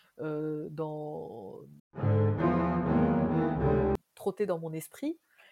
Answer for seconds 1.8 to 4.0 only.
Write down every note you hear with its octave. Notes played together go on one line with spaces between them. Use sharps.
G#2 D3
E2 E3 F3
E2 D#3 F#3 G#3 A#3
D#3 E3
F1 C#2 D3 G3 G#3